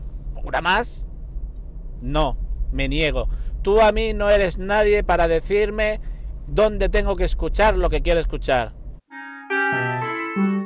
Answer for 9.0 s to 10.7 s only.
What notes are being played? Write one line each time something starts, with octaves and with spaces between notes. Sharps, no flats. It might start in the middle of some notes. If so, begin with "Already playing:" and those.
C#4 D#4
C#4 G4 G#5
B2 D#5 E5 A5
C#4 E4 A4 C6
G3 F#4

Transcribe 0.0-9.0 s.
¿Una más? No, me niego. Tú a mí no eres nadie para decirme dónde tengo que escuchar lo que quiero escuchar.